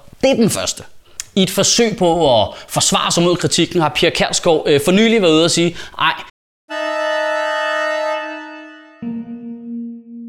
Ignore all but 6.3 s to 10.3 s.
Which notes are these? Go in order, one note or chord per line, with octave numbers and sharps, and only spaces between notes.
D#4 E5 A5 E6 F#6
A#3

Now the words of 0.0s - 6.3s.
det er den første. I et forsøg på at forsvare sig mod kritikken har Pia Kærsgaard øh, for nylig været ude og sige, nej,